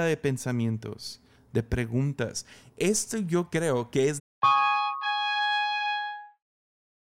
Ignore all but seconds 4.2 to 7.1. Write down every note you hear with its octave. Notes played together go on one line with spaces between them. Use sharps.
G#5 C#6 D#6
G#5